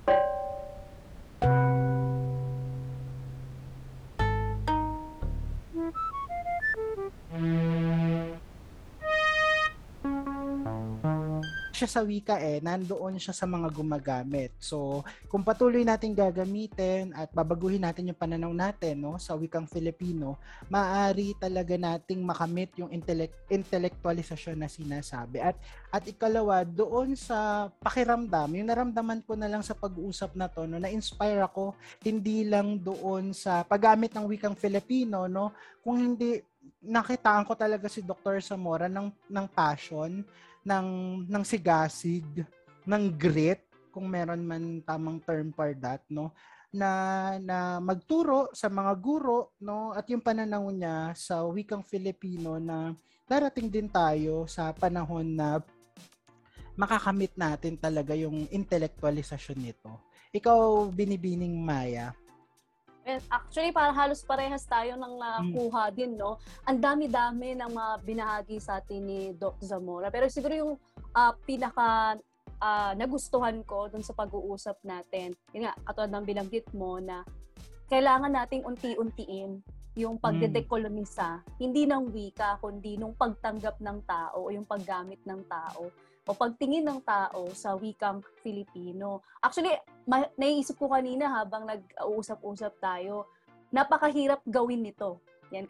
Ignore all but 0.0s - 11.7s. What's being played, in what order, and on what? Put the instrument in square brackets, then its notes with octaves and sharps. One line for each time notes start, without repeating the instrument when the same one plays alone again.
[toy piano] C#5 D5 G5 C6
[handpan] C3 B4 F#5
[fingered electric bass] G#1 G#2 [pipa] A4
[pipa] D#4
[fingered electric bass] D1
[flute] E4
E6
C#6
F5
F5
A6
A4
G4
[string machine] E3
[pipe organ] D#5
[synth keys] C#4
C#4
A2
D#3
G6